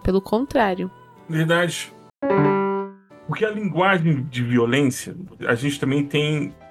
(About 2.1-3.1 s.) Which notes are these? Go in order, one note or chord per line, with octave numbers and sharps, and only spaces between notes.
C#4
G3
D3
G3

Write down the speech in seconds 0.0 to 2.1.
Pelo contrário. Verdade.